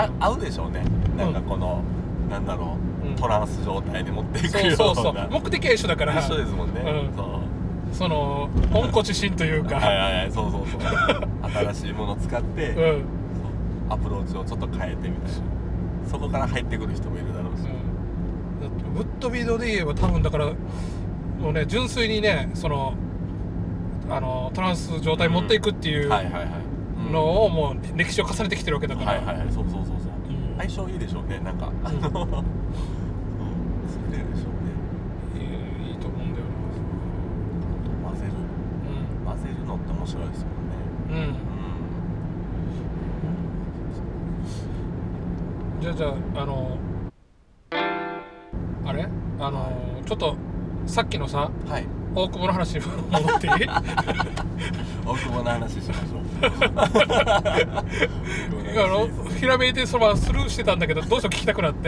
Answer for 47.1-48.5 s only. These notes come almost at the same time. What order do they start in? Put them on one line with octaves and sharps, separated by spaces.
E3 D4 F4 G3